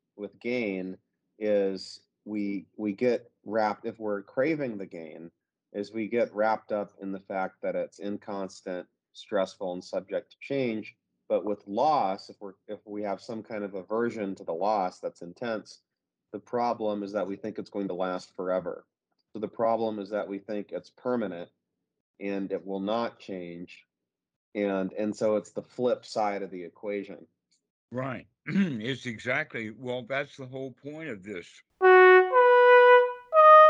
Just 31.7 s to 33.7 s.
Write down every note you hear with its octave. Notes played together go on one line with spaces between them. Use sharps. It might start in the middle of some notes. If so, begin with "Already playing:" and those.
F#4
B4
D#5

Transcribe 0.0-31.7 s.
with gain is we we get wrapped if we're craving the gain is we get wrapped up in the fact that it's inconstant stressful and subject to change but with loss if we're if we have some kind of aversion to the loss that's intense the problem is that we think it's going to last forever. So the problem is that we think it's permanent and it will not change. And and so it's the flip side of the equation. Right. it's exactly well, that's the whole point of this.